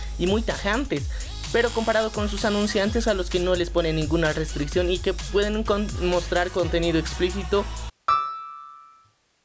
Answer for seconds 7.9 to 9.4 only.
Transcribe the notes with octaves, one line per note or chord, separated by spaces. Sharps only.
D6 E6